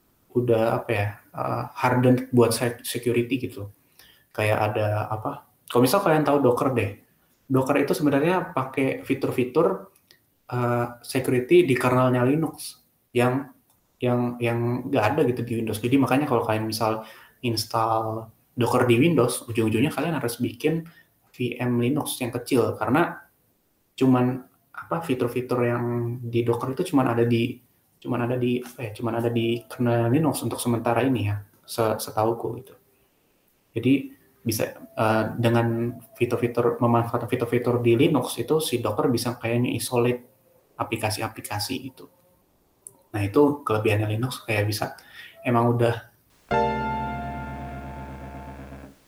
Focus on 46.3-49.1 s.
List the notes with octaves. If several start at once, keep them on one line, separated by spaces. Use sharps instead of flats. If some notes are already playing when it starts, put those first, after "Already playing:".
C#2 C3 A3 G4 A#4 D5 F5 A5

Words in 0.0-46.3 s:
udah apa ya uh, hardened buat security gitu. Kayak ada apa kalau misal kalian tahu Docker deh. Docker itu sebenarnya pakai fitur-fitur uh, security di kernelnya Linux yang yang yang nggak ada gitu di Windows. Jadi makanya kalau kalian misal install Docker di Windows ujung-ujungnya kalian harus bikin VM Linux yang kecil. Karena cuman apa fitur-fitur yang di Docker itu cuman ada di cuman ada di apa ya cuman ada di kernel Linux untuk sementara ini ya setauku gitu. Jadi bisa uh, dengan fitur-fitur memanfaatkan fitur-fitur di Linux itu si Docker bisa kayaknya isolate aplikasi-aplikasi itu nah itu kelebihannya Linux kayak bisa emang udah